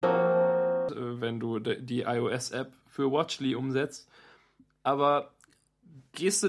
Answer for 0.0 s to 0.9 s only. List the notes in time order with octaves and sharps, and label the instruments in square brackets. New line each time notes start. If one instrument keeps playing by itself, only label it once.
[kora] F3 A#3 C4 F#4